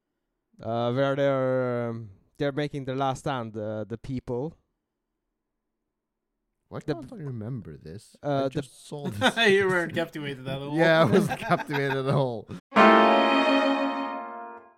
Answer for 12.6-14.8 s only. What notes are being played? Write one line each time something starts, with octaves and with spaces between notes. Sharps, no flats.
A3 A#3 C#4 E4 F4 G4 A4 D#5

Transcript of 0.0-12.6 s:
uh, where they're um, they're making their last stand. Uh, the people. Why can't I remember this? Uh, I the- just saw this. you weren't captivated at all. yeah, I wasn't captivated at all.